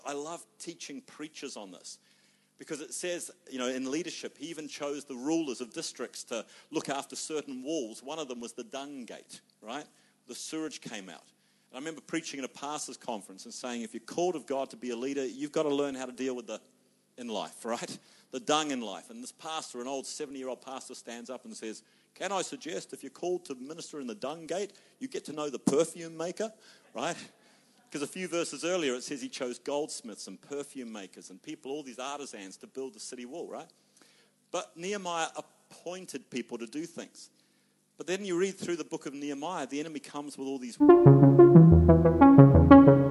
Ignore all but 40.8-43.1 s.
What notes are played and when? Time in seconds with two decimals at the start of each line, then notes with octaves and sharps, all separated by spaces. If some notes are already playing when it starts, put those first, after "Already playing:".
Already playing: D4
40.89 F4
41.06 C#3
41.22 C#3
41.39 F4
41.55 E3
41.71 E2
41.88 E3
42.05 E3
42.21 C#4
42.38 C#3
42.54 E2
42.71 C#4
42.87 C#3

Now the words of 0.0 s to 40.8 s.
I love teaching preachers on this because it says, you know, in leadership, he even chose the rulers of districts to look after certain walls. One of them was the dung gate, right? The sewage came out. And I remember preaching at a pastor's conference and saying, if you're called of God to be a leader, you've got to learn how to deal with the in life, right? The dung in life. And this pastor, an old 70 year old pastor, stands up and says, Can I suggest if you're called to minister in the dung gate, you get to know the perfume maker, right? Because a few verses earlier it says he chose goldsmiths and perfume makers and people, all these artisans, to build the city wall, right? But Nehemiah appointed people to do things. But then you read through the book of Nehemiah, the enemy comes with all these